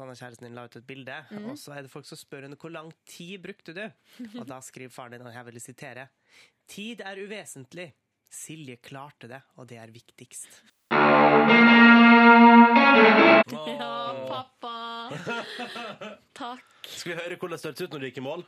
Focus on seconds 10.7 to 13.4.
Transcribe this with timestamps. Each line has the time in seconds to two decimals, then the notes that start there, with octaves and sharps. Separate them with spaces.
10.92 D2
11.49 A#3
11.67 A#3
12.76 C#4
12.95 G#3 A3
13.19 C#2 E4